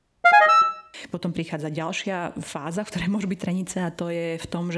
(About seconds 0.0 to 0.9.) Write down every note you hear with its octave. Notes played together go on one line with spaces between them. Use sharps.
F5
G#5
D#5
E6